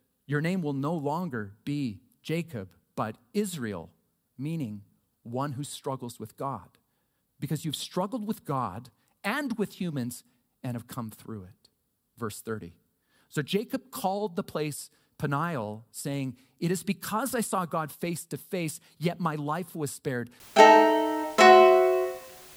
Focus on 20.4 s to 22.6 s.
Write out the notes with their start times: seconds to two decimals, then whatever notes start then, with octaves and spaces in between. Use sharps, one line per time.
20.56 D#4 A4 E5 G5
21.38 F#4 C5 E5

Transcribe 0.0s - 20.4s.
Your name will no longer be Jacob, but Israel, meaning one who struggles with God, because you've struggled with God and with humans and have come through it. Verse 30. So Jacob called the place Peniel, saying, It is because I saw God face to face, yet my life was spared.